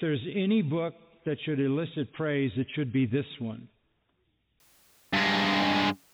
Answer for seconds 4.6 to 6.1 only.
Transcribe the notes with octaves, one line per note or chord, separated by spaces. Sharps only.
G2 G#3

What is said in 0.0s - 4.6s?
there's any book that should elicit praise, it should be this one.